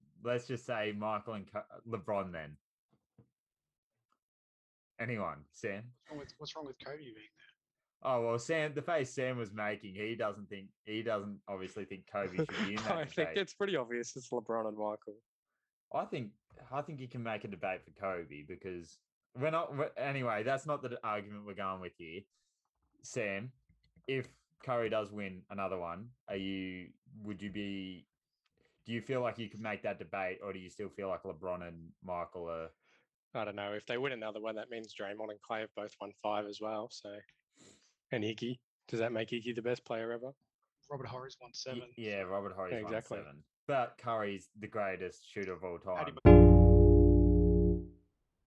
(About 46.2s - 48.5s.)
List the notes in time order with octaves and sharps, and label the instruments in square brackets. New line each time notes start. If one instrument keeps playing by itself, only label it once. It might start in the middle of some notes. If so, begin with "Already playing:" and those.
[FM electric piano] A#1 F#2 F3 D4 F4 G#4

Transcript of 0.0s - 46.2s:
let's just say Michael and Co- LeBron then. Anyone, Sam? What's wrong with, what's wrong with Kobe being there? Oh well, Sam. The face Sam was making, he doesn't think he doesn't obviously think Kobe should be in that I think it's pretty obvious it's LeBron and Michael. I think I think you can make a debate for Kobe because we're not. we anyway, that's not the argument we're going with here. Sam, if Curry does win another one, are you? Would you be? Do you feel like you could make that debate, or do you still feel like LeBron and Michael are? I don't know if they win another one. That means Draymond and Clay have both won five as well. So, and Iggy. Does that make Iggy the best player ever? Robert Horry's won seven. Yeah, Robert Horry's Yeah, won seven, but Curry's the greatest shooter of all Paddy time.